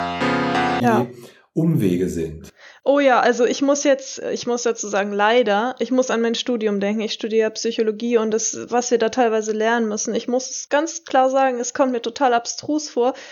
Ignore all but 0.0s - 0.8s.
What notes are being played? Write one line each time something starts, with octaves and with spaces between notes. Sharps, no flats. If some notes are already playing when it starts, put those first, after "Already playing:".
Already playing: F2 F5
C#3 F3 B3
F2 F#5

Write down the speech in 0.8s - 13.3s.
ja. Umwege sind. Oh ja, also ich muss jetzt, ich muss dazu sagen, leider, ich muss an mein Studium denken. Ich studiere Psychologie und das, was wir da teilweise lernen müssen, ich muss ganz klar sagen, es kommt mir total abstrus vor.